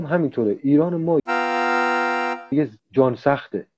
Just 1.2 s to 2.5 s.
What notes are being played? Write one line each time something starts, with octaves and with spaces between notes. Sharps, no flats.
B3 F4 F5 G5 A#5 E6